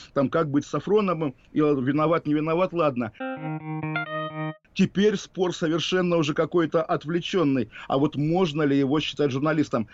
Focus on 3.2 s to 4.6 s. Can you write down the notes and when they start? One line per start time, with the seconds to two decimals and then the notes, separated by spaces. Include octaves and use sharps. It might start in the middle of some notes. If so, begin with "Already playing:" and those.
Already playing: C4 F5
3.37 D#3
3.60 D#3
3.83 D#3
3.96 F5
4.06 D#3 D#5
4.30 D#3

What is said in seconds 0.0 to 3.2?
там, как быть с Сафроновым, и виноват, не виноват, ладно.